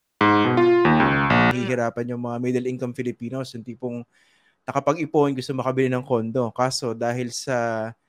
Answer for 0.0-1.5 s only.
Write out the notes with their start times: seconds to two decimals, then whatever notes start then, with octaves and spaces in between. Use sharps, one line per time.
0.21 G#2
0.45 B2
0.57 F4
0.85 D#2
1.00 C#2
1.30 A#1